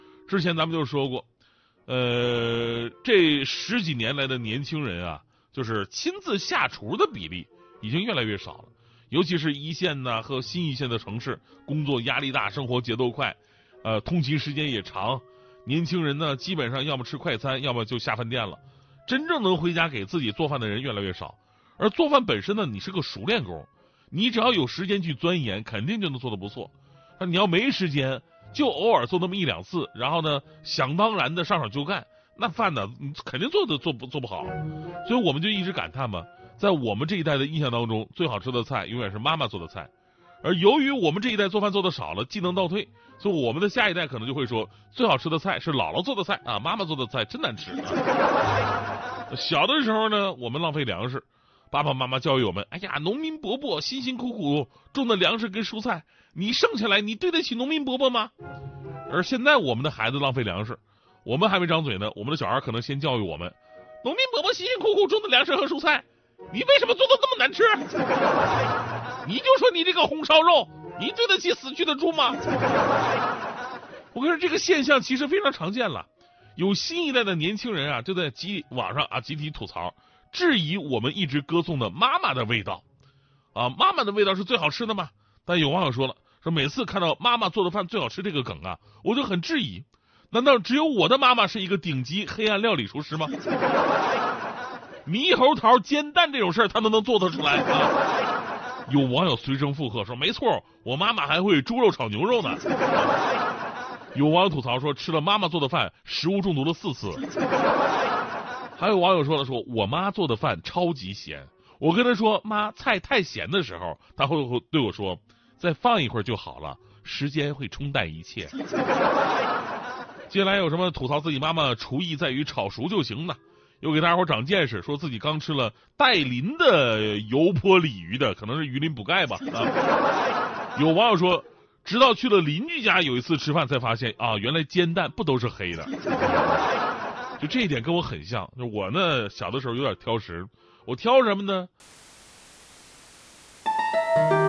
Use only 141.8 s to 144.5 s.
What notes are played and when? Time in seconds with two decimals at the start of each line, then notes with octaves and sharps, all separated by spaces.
143.66 A5
143.79 A#5
143.93 E5
144.16 D#3
144.31 G4